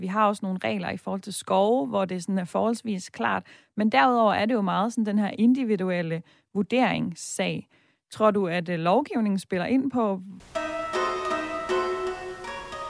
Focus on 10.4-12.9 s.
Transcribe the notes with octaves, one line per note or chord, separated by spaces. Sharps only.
D#4 E5
F#4 A4 C5 D#5
D#5
D#4 E5
F#4 A4 C5
F#4
A#4 C#5
D#5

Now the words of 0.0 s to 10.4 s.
Vi har også nogle regler i forhold til skove, hvor det sådan er forholdsvis klart. Men derudover er det jo meget sådan den her individuelle vurderingssag. Tror du, at øh, lovgivningen spiller ind på